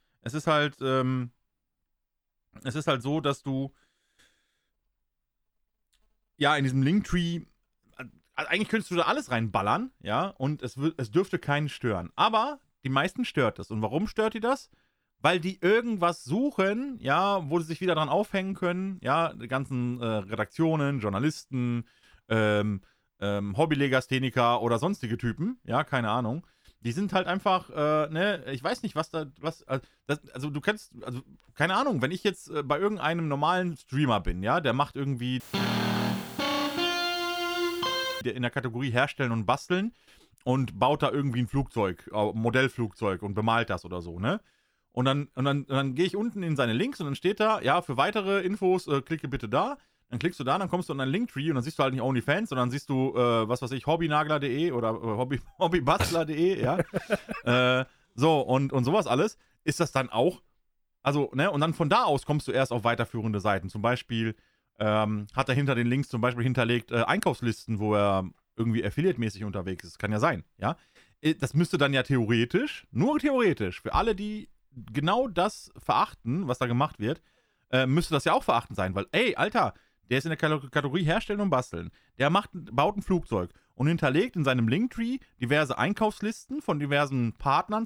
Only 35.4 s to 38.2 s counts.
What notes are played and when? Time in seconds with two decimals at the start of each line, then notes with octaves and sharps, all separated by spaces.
35.54 A#2 G3
36.39 D4 C#5
36.78 F4
37.83 C5 C6